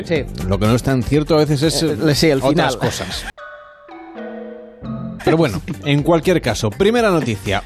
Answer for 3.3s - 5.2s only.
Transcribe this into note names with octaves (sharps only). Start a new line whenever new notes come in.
D5 C#6 D#6 F#6
E4 F#5
A3 A#4 B4 D#5
A#1 C3 F3 A3 D#6